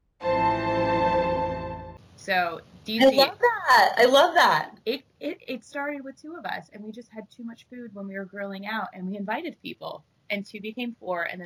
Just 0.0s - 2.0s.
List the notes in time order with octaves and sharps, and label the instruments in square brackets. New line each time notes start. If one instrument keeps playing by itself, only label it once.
[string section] A1 F2 E3 C5 A5